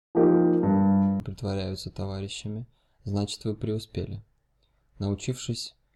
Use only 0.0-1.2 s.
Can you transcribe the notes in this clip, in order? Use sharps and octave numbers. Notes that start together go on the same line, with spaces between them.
F3 A#3 D#4 G4
G2